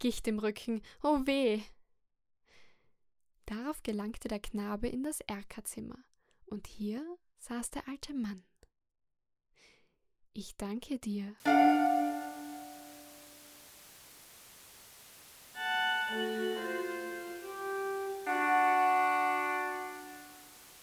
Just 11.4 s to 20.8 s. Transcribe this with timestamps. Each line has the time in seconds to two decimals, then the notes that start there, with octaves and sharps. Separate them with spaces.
11.45 D4 F5 F#5
15.57 F#5 A5
16.12 A3 F#4
16.58 F4 C5
17.42 G4
18.27 D4 F#4 F#5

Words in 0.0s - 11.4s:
Gicht im Rücken. Oh weh. Darauf gelangte der Knabe in das Erkerzimmer, und hier saß der alte Mann. Ich danke dir